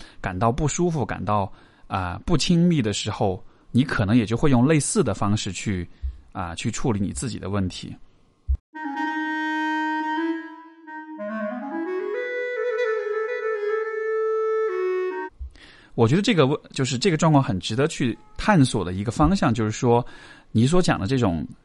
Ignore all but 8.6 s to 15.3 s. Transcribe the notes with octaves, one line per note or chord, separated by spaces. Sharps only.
D#4
C#4
D#4
D#4
D#4
E4
D#4
G#3
A3
G#3
B3
C#4
E4
F#4
G#4
B4
A4
B4
A4
B4
A4
G#4
A4
B4
A4
G#4
A4
A4
F#4
D#4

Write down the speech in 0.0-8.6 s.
感到不舒服、感到啊不亲密的时候。你可能也就会用类似的方式去啊去处理你自己的问题。